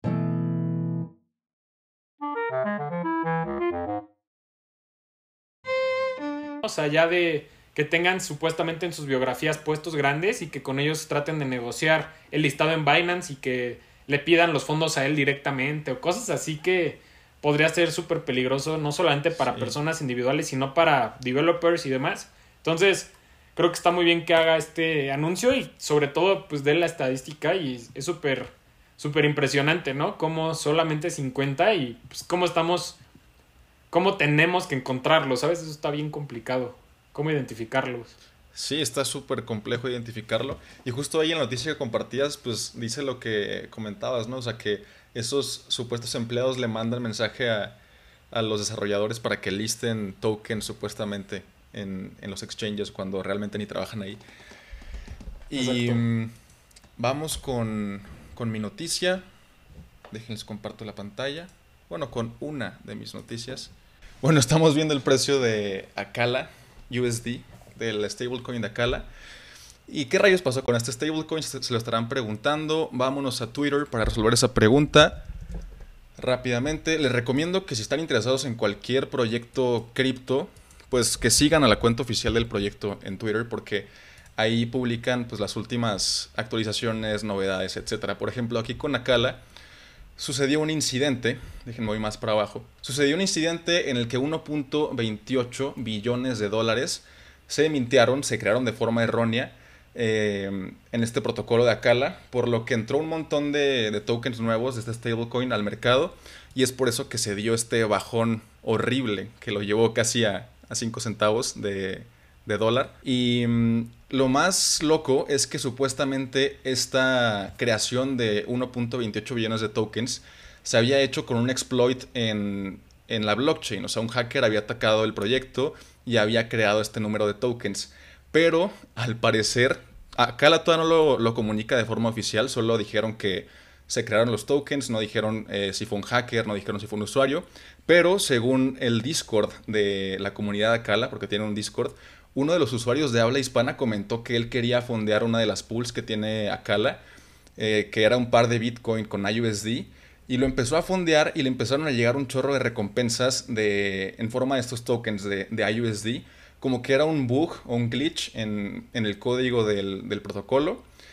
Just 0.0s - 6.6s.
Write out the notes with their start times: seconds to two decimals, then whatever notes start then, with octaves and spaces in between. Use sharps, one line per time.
0.04 B2 E3 A3
2.21 D4
2.35 A#4
2.51 C3
2.65 G#3
2.79 D3
2.90 F3
3.04 E4
3.24 E3
3.45 C#2
3.59 F4
3.72 F2
3.87 G#2
5.66 C5
6.21 D4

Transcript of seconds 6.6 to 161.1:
O sea, ya de que tengan supuestamente en sus biografías puestos grandes y que con ellos traten de negociar el listado en Binance y que le pidan los fondos a él directamente o cosas así que podría ser súper peligroso no solamente para personas individuales sino para developers y demás. Entonces, creo que está muy bien que haga este anuncio y sobre todo pues dé la estadística y es súper súper impresionante, ¿no? Como solamente 50 y pues cómo estamos, cómo tenemos que encontrarlos, ¿sabes? Eso está bien complicado, cómo identificarlos. Sí, está súper complejo identificarlo. Y justo ahí en la noticia que compartías, pues dice lo que comentabas, ¿no? O sea, que esos supuestos empleados le mandan mensaje a, a los desarrolladores para que listen tokens supuestamente en, en, los exchanges cuando realmente ni trabajan ahí. Y mm, vamos con, con mi noticia. Déjenles comparto la pantalla. Bueno, con una de mis noticias. Bueno, estamos viendo el precio de Akala USD, del stablecoin de Akala. ¿Y qué rayos pasó con este stablecoin? Se lo estarán preguntando. Vámonos a Twitter para resolver esa pregunta rápidamente. Les recomiendo que si están interesados en cualquier proyecto cripto, pues que sigan a la cuenta oficial del proyecto en Twitter porque ahí publican pues las últimas actualizaciones, novedades, etcétera. Por ejemplo, aquí con Akala sucedió un incidente, déjenme voy más para abajo. Sucedió un incidente en el que 1.28 billones de dólares se mintiaron, se crearon de forma errónea eh, en este protocolo de Akala, por lo que entró un montón de, de tokens nuevos de este stablecoin al mercado y es por eso que se dio este bajón horrible que lo llevó casi a, a 5 centavos de, dólar. Y mm, lo más loco es que supuestamente esta creación de 1.28 billones de tokens se había hecho con un exploit en, en la blockchain. O sea, un hacker había atacado el proyecto y había creado este número de tokens. Pero al parecer, acá la no lo, lo, comunica de forma oficial, solo dijeron que se crearon los tokens, no dijeron eh, si fue un hacker, no dijeron si fue un usuario, pero según el Discord de la comunidad Akala, porque tiene un Discord, uno de los usuarios de habla hispana comentó que él quería fondear una de las pools que tiene Akala, eh, que era un par de Bitcoin con IUSD, y lo empezó a fondear y le empezaron a llegar un chorro de recompensas de, en forma de estos tokens de, de IUSD, como que era un bug o un glitch en, en el código del, del protocolo